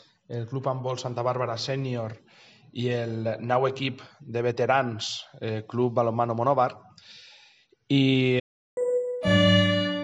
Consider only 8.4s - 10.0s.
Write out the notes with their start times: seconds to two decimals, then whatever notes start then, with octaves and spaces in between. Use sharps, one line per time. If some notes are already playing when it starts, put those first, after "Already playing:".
8.77 B4
9.23 G#2 F#3 D4 D5 D#5
9.66 A6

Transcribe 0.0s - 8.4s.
el Club Handbol Santa Bàrbara Sènior i el nou equip de veterans, eh, Club Balonmano Monòvar, i